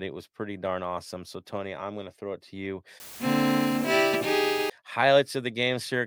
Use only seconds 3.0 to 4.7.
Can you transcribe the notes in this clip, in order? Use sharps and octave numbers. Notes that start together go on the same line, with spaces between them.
D3 A#3 C4
E4 G4 D5
D#4 G4 G#4